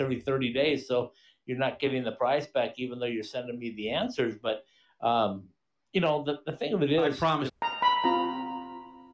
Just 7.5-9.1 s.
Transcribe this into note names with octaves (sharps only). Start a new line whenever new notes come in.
A#5
B5
C4 F4 A#5